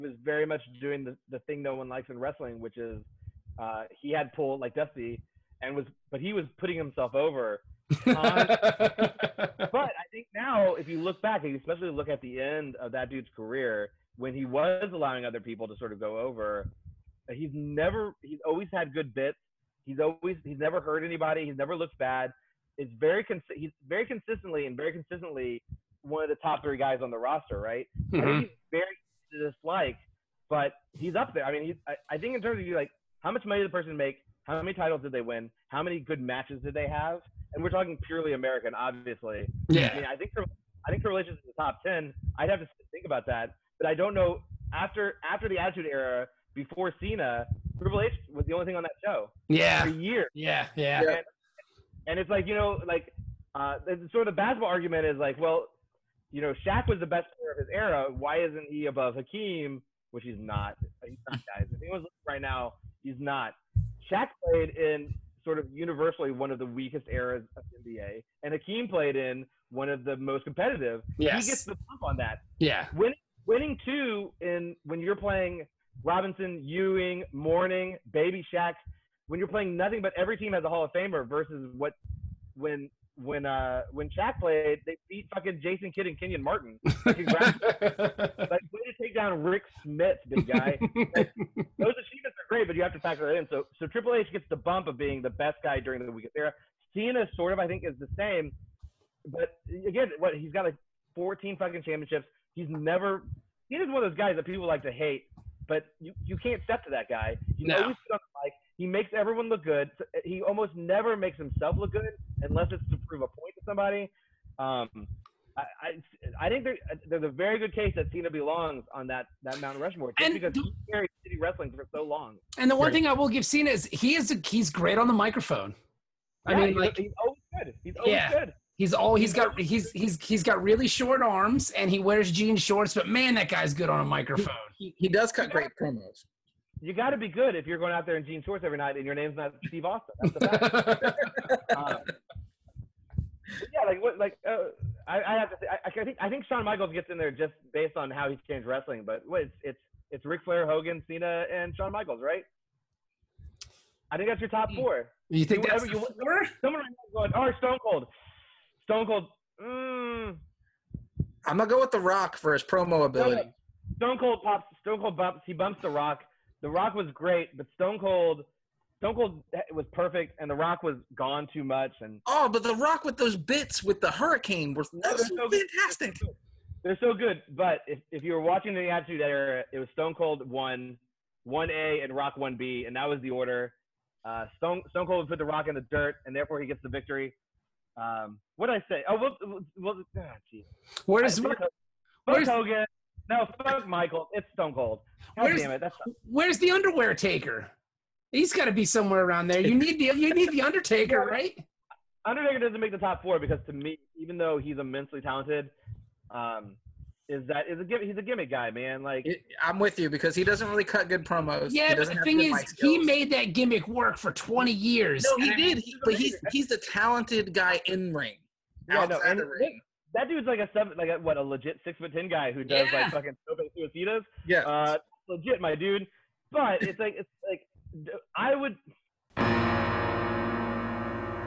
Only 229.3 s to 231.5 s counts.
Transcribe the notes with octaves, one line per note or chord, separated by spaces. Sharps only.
A1 F#2 A#2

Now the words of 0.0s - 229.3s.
was very much doing the, the thing no one likes in wrestling, which is uh, he had pull like Dusty, and was but he was putting himself over. On, but I think now, if you look back, especially look at the end of that dude's career, when he was allowing other people to sort of go over, he's never, he's always had good bits. He's always, he's never hurt anybody. He's never looked bad. It's very, cons- he's very consistently and very consistently one of the top three guys on the roster, right? I Mhm. think he's very to dislike, but he's up there. I mean, he's, I, I think in terms of you, like, how much money did the person make? How many titles did they win? How many good matches did they have? And we're talking purely American, obviously. I yeah. mean, I think Tri- I think Triple H is in the top ten. I'd have to think about that, but I don't know. After after the Attitude Era, before Cena, Triple H was the only thing on that show Yeah. for years. Yeah. Yeah. Yeah. And it's like you know, like uh, the, sort of the basketball argument is like, well, you know, Shaq was the best player of his era. Why isn't he above Hakeem? Which he's not. He's not, guys. If anyone's looking right now, he's not. Shaq played in sort of universally one of the weakest eras of the NBA, and Hakeem played in one of the most competitive. Yes. He gets the bump on that. Yeah. Winning, winning two in when you're playing Robinson, Ewing, Mourning, Baby Shaq, when you're playing nothing but every team has a Hall of Famer versus what when when uh when Shaq played, they beat fucking Jason Kidd and Kenyon Martin. Like, congrats. like way to take down Rik Smits, big guy. Those achievements are great, but you have to factor that in. So so Triple H gets the bump of being the best guy during the weakest era. Cena sort of I think is the same, but again, what he's got like 14 fucking championships. He's never Cena's one of those guys that people like to hate, but you, you can't step to that guy. He's No. always good on the mic. He makes everyone look good. He almost never makes himself look good unless it's to prove a point to somebody. Um, I, I, I think there, there's a very good case that Cena belongs on that, that Mount Rushmore just And because do- he carried city wrestling for so long. And the one Right. thing I will give Cena is he is a, he's great on the microphone. I Yeah, mean, he's, like he's always good. He's always Yeah. good. he's all he's got he's he's he's got really short arms and he wears jean shorts, but man, that guy's good on a microphone. He, he does cut great promos. You got to be good if you're going out there in jean shorts every night and your name's not Steve Austin. That's the fact. Um, yeah, like what, like uh, I, I have to say, I, I think I think Shawn Michaels gets in there just based on how he's changed wrestling. But what, it's it's it's Ric Flair, Hogan, Cena, and Shawn Michaels, right? I think that's your top four. you think You- that's you- the four? Someone right now is going, oh, Stone Cold, Stone Cold. Mm, I'm gonna go with The Rock for his promo ability. Stone Cold pops. Stone Cold bumps. He bumps The Rock. The Rock was great, but Stone Cold, Stone Cold was perfect, and The Rock was gone too much. And Oh, but The Rock with those bits with the Hurricane was that was they're so good. fantastic. They're so good. But if, if you were watching the Attitude Era, it was Stone Cold one, one A, and Rock one B, and that was the order. Uh, Stone Stone Cold would put The Rock in the dirt, and therefore he gets the victory. Um, what did I say? Oh, well, well, well ah, jeez. Where's Fuck Fuck where's- Hogan. No, fuck Michael. It's Stone Cold. God Where's- damn it. That's where's the underwear taker? He's got to be somewhere around there. You need the you need the Undertaker, right? Undertaker doesn't make the top four because to me, even though he's immensely talented, um, is that is a gimm- he's a gimmick guy, man. Like It- I'm with you because he doesn't really cut good promos. Yeah, He but the thing is, he made that gimmick work for 20 years. No, he And- did. He, but he's he's the talented guy in ring. Yeah, no, outside and the ring. That dude's like a seven, like a, what a legit six foot ten guy who does Yeah. like fucking tope suicidas. Yeah. Uh, legit, my dude. But it's like it's like I would.